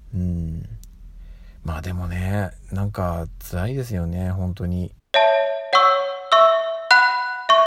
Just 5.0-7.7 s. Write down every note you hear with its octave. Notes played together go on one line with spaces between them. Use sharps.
C#5 E5 A5
C#5 F#5 C#6 E6
E5 C#6 E6
F#5 B5 F#6
E5 C#6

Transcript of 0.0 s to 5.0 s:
うん。まあでもねなんか辛いですよね本当に。